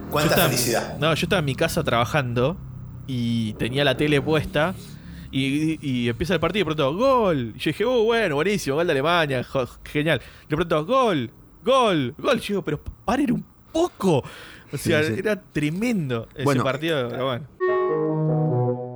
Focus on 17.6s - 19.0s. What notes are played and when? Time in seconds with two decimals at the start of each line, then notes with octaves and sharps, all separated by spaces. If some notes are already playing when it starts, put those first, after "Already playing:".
Already playing: F#4
17.69 G#3
17.89 D#3
18.09 D#3
18.28 B2
18.48 B2
18.68 B2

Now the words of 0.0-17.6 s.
Cuánta estaba- felicidad. No, yo estaba en mi casa trabajando y tenía la tele puesta. Y, y empieza el partido y de pronto, gol. Y yo dije, oh, bueno, buenísimo, gol de Alemania, jo- genial. De pronto, gol, gol, gol. Yo digo, pero paren un poco. O sea, Sí, sí. era tremendo ese Bueno, partido, pero bueno.